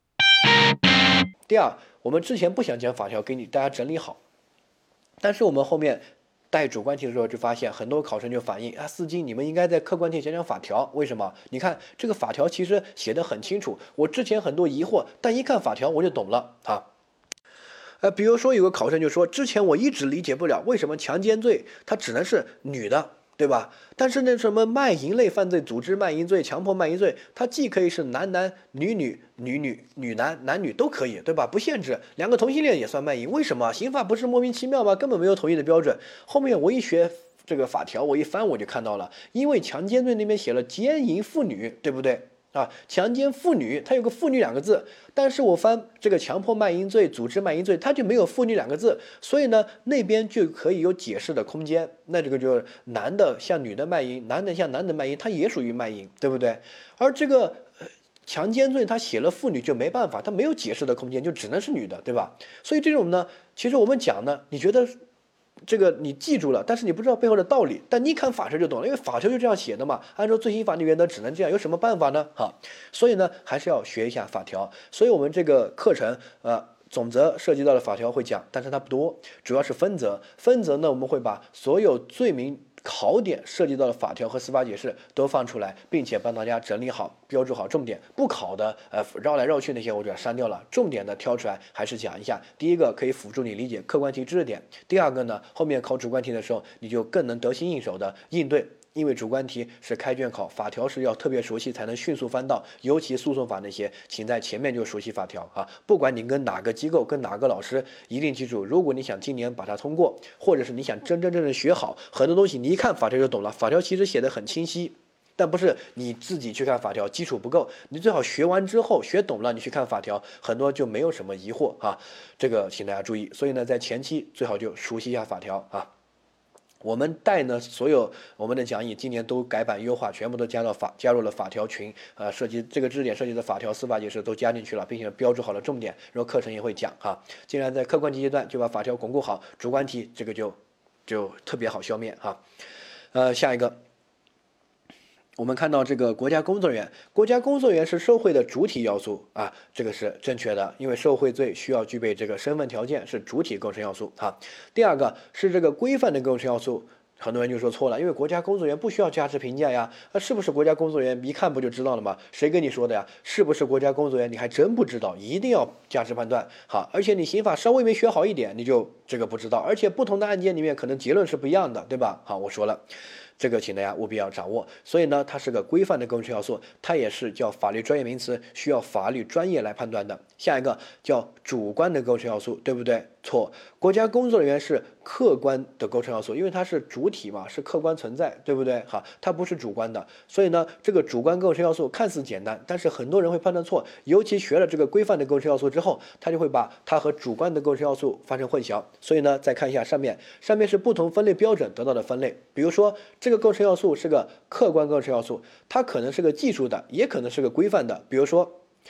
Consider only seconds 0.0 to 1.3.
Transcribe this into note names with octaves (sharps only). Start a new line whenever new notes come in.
G5
C#2 A#4
F#2 C4